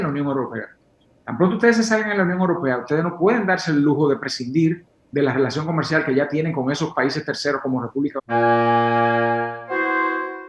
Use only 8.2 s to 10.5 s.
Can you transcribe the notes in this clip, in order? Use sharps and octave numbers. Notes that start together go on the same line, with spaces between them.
A#2 A#3 G#5
B3 E4 F#4 C5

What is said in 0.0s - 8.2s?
en la Unión Europea. Tan pronto ustedes se salgan de la Unión Europea, ustedes no pueden darse el lujo de prescindir de la relación comercial que ya tienen con esos países terceros como República